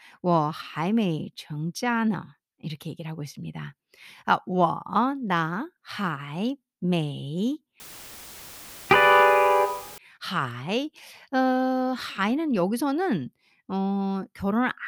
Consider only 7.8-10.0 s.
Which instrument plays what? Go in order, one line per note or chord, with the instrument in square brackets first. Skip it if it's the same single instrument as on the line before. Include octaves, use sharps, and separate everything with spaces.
[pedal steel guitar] G4 G#4 B4 D5